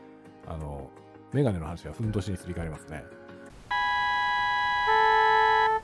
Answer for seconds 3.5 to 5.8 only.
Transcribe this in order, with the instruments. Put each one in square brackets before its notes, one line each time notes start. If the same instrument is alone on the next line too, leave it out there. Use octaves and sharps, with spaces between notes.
[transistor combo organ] G#5 B5
[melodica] A4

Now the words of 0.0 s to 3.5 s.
あの、メガネの話はふんどしにすり替わりますね。